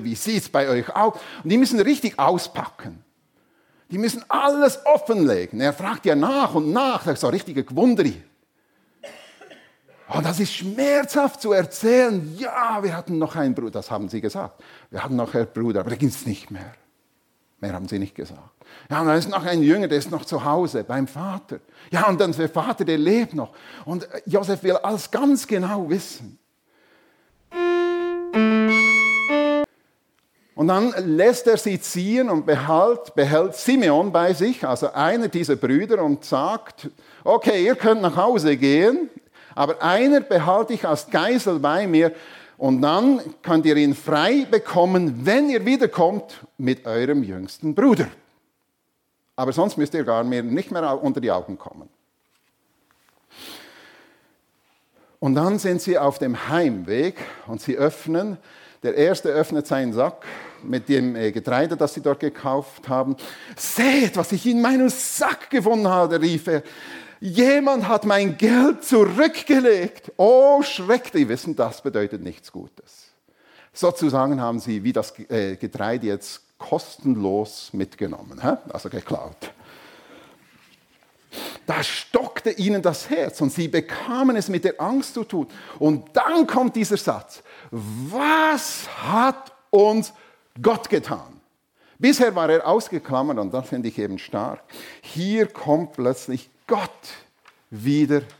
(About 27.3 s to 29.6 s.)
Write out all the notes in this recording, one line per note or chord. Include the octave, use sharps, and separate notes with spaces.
F4
A3
C#6
D4